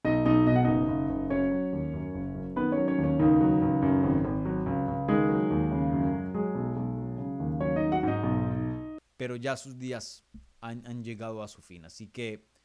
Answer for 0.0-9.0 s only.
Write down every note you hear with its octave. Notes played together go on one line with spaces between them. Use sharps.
B1 D#4 D#5
B1 D#4 D#5
B2 D#5
F#5
F#1 D#4 D#5
F#1
F#1
F#3 C#4 C#5
F#3
D#2
F#2
F#1
F#2
D#3 B3 B4
C#4 C#5
F#3
C#4 C#5
D#2
C#4
C#2 D#3 D#4
F#3
C#2
F#2
G#1
G#1
F#3
C#2
C#2
D#3 G#3 G#4
F#3
D#2
C#3
F#2
F#3
F#3 G#3 G#4
B1
B1
F#3
C#3
D#2
F#3 C#4 C#5
D#4 D#5
F#3
F#4 F#5
G#2 D#4 D#5
B1